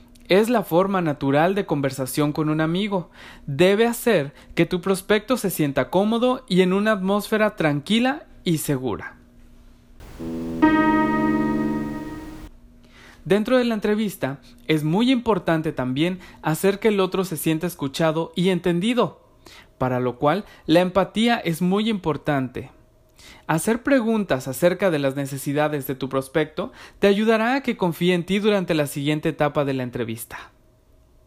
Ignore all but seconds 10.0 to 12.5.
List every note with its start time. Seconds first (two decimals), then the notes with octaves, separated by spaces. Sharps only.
10.19 E2
10.62 D2 D#4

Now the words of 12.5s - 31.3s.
Dentro de la entrevista es muy importante también hacer que el otro se sienta escuchado y entendido, para lo cual la empatía es muy importante. Hacer preguntas acerca de las necesidades de tu prospecto te ayudará a que confíe en ti durante la siguiente etapa de la entrevista.